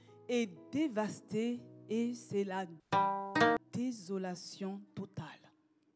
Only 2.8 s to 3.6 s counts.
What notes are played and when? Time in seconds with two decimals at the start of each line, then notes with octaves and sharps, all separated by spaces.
2.92 G3
3.35 D#4
3.40 A#3